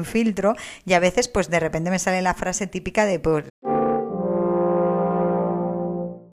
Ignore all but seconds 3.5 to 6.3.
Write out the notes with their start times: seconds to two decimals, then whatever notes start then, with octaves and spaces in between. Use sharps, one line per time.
3.64 D3 E3 A#3 C4 F#4 G4
4.08 A#1 F3 G3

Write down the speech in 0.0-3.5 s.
filtro y a veces pues de repente me sale la frase típica de pues